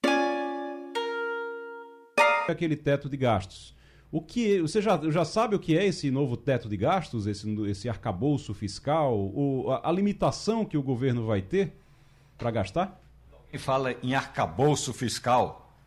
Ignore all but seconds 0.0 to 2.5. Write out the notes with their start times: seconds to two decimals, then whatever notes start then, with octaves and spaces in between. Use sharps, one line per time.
0.04 C#4 F4 D5 G#5
0.95 A#4
2.18 D5 F5 A#5 D#6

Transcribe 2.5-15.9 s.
aquele teto de gastos. O que você já, já sabe o que é esse novo teto de gastos, esse, esse arcabouço fiscal, a, a limitação que o governo vai ter para gastar? E fala em arcabouço fiscal.